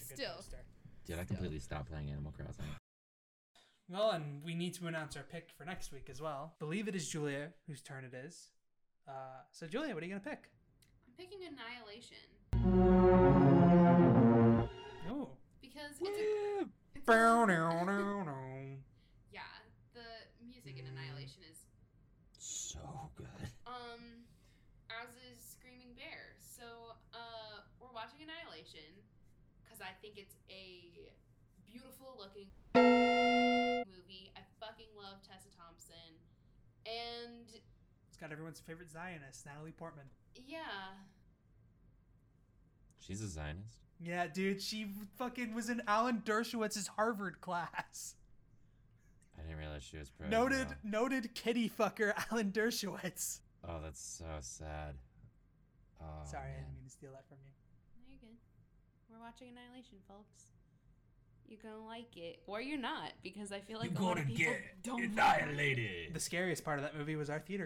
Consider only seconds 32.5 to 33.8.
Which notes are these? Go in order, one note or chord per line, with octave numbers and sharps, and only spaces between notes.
B3 B4 F5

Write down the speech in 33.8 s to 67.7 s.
movie. I fucking love Tessa Thompson. And It's got everyone's favorite Zionist, Natalie Portman. yeah, She's a Zionist. Yeah, dude, she fucking was in Alan Dershowitz's Harvard class. I didn't realize she was pro. as Noted, well. noted kitty fucker Alan Dershowitz. Oh, that's so sad. Oh, Sorry, I didn't mean to steal that from you. no, you're good. We're watching Annihilation, folks. You're gonna like it, or you're not, because I feel like a lot of people don't. like it. The scariest part of that movie was our theater